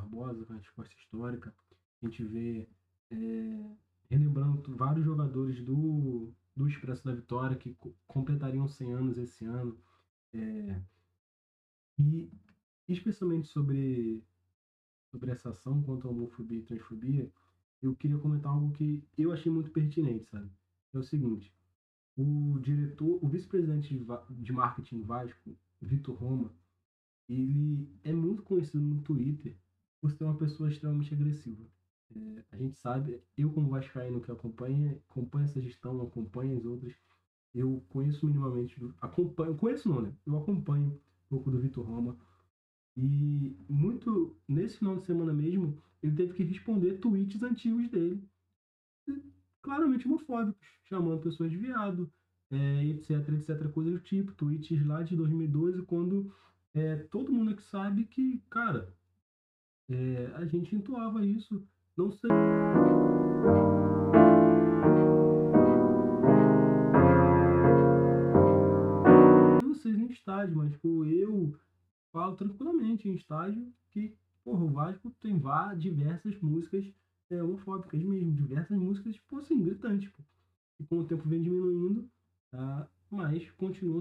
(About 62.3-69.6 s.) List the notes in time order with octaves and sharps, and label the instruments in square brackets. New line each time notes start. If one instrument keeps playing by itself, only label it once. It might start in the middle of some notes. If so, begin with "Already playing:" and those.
Already playing: [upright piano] E3 G#3 C#4 E4
D#3 F#3 B3 D4 F4
G2 D#3 G3 A#3
E3 A3 D4 F4
D#3 F#3 A#3
A#2 G3 B3 D#4 F#4
C3 D#3 G#3
F2 C#3 F3
C#3 F3 A#3
G2 D#3 G3 C4
D#3 F#3 B3 D4 F#4